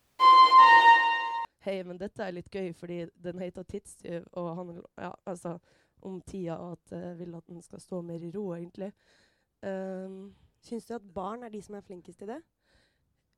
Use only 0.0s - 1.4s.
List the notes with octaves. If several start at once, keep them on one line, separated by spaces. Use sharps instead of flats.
C6
A#5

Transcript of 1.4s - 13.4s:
Hei, men dette er litt gøy, fordi den heter Tidstyv, og han Ja, altså om tida, og at jeg vil at den skal stå mer i ro, egentlig. Um, Syns du at barn er de som er flinkest til det?